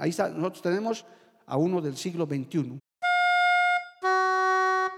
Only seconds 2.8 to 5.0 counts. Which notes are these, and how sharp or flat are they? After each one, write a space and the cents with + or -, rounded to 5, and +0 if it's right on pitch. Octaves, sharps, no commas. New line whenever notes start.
F5 +35
F#4 +25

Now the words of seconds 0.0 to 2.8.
Ahí está, nosotros tenemos a uno del siglo XXI,